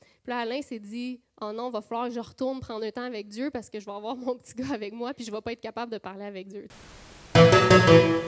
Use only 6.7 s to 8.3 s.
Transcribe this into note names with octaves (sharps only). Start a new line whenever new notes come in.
E3
F#3
F#3
E3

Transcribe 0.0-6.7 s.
Puis là, Alain s'est dit Oh non, va falloir que je retourne prendre un temps avec Dieu parce que je vais avoir mon petit gars avec moi puis je ne vais pas être capable de parler avec Dieu.